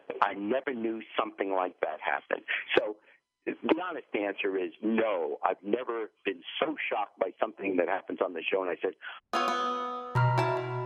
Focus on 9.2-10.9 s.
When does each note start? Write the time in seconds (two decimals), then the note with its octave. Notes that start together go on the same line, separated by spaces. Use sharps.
9.33 B3 F4 C#5 D#6 E6
9.48 B3
10.15 B2 A#5 B5 F6
10.38 E4 F#4 A5
10.57 B5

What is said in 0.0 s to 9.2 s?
I never knew something like that happen. So the honest answer is no. I've never been so shocked by something that happens on the show, and I said,